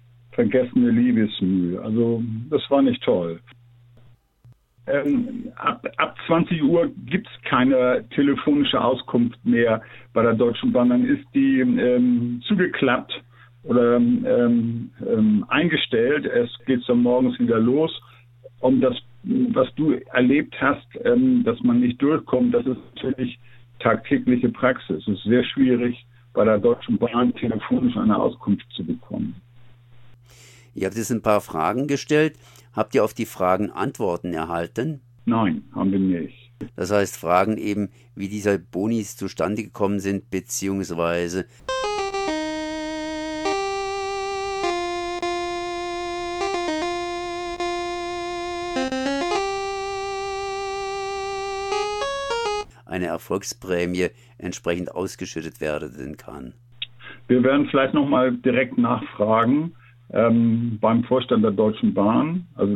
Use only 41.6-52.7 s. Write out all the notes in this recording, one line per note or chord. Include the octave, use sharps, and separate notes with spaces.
C5
G#4
G4
G4
D#4
G4
F4
F4
G4
F4
D#4
F4
F4
C4
C4
C#4
F4
G#4
G4
G#4
C#5
A#4
G#4